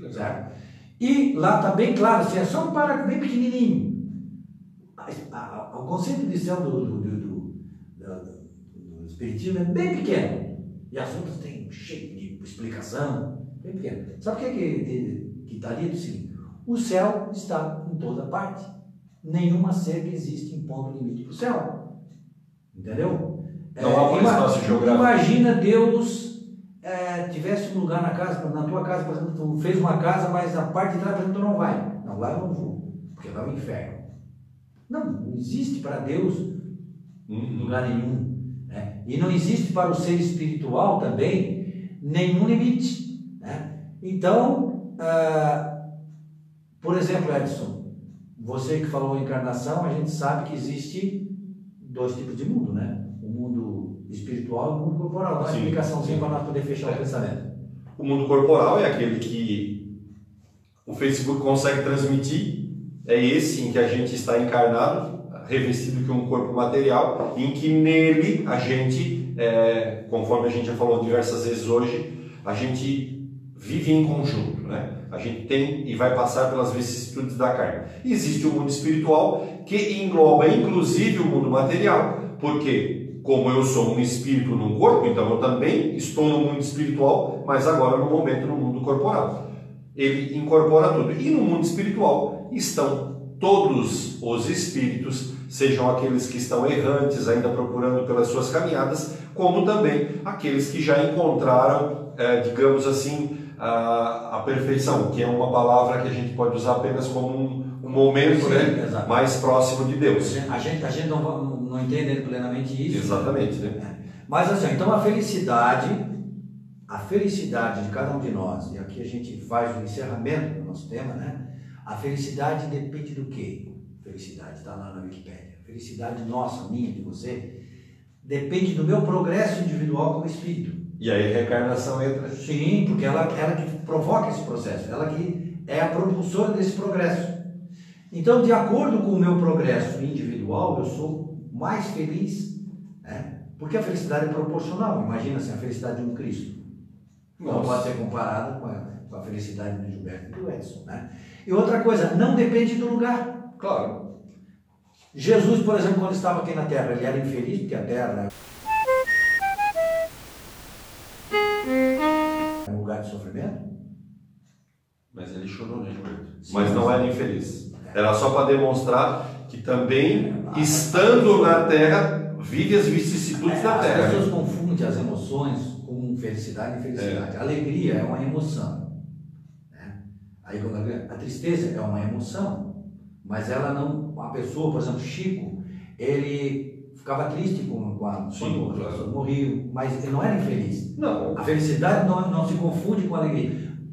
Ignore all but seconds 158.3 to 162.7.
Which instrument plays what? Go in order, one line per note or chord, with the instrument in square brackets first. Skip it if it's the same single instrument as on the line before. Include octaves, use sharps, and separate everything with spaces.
[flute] A5
C5
A#6
G5
G#5
E5
[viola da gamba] G#4
C4
D#4